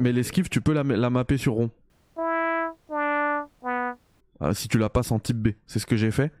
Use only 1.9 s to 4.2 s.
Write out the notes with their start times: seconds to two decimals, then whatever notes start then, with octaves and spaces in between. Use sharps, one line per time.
2.18 E4
2.91 D4
3.64 B3